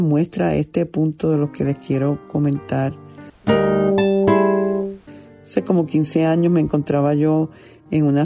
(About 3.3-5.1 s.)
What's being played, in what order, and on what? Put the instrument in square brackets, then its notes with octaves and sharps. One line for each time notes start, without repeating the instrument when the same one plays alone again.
[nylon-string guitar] D2 D#4 A#4 [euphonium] G3
[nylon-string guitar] A5
E4 G#4 C5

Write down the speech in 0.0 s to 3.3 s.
muestra este punto de lo que les quiero comentar.